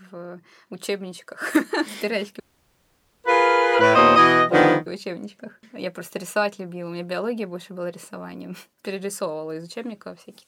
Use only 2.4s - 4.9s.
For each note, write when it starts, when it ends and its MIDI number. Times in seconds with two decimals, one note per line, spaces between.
3.27 3.77 65
3.27 3.77 68
3.27 3.77 70
3.27 3.77 71
3.79 3.92 45
3.79 3.92 71
3.95 4.15 39
3.95 4.15 46
3.95 4.15 59
3.95 4.15 72
3.95 4.15 73
3.95 4.15 75
4.16 4.43 47
4.16 4.43 52
4.16 4.43 59
4.16 4.43 75
4.51 4.75 50
4.51 4.75 51
4.51 4.75 53
4.51 4.75 55
4.51 4.75 59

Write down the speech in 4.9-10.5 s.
в учебничках. Я просто рисовать любила. У меня биология больше была рисованием. Перерисовывала из учебника всякие